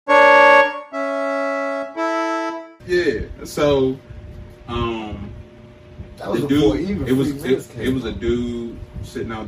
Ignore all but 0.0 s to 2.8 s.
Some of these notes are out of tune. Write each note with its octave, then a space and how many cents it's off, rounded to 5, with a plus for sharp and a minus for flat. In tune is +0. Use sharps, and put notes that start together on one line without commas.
D4 -5 A#4 +0 C#5 +0
C#4 +0 E5 +0
E4 -5 A4 +0